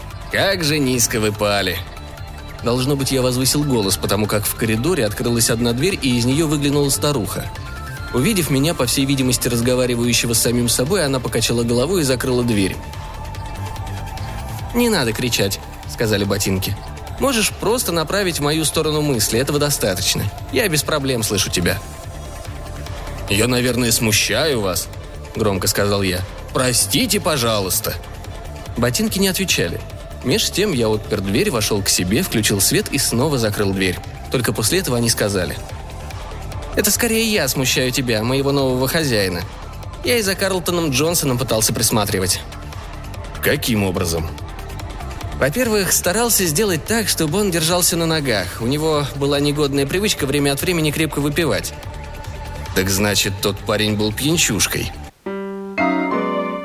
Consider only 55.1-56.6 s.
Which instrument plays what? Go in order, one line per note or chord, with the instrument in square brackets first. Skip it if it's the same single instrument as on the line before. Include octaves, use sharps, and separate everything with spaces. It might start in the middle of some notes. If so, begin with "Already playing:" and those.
[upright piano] G3
[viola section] F#3 D#4 [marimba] C#4 [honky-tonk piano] E5 F5 A#5 [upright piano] C7
[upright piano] F#3 G#3 B3 [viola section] D5 [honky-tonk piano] C6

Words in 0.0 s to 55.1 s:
«Как же низко вы пали!» Должно быть, я возвысил голос, потому как в коридоре открылась одна дверь, и из нее выглянула старуха. Увидев меня, по всей видимости, разговаривающего с самим собой, она покачала головой и закрыла дверь. «Не надо кричать»,— сказали ботинки. «Можешь просто направить в мою сторону мысли, этого достаточно. Я без проблем слышу тебя». «Я, наверное, смущаю вас»,— громко сказал я. «Простите, пожалуйста». Ботинки не отвечали. Меж тем я отпер дверь, вошел к себе, включил свет и снова закрыл дверь. Только после этого они сказали. «Это скорее я смущаю тебя, моего нового хозяина. Я и за Карлтоном Джонсоном пытался присматривать». «Каким образом?» Во-первых, старался сделать так, чтобы он держался на ногах. У него была негодная привычка время от времени крепко выпивать. «Так значит, тот парень был пьянчушкой?»–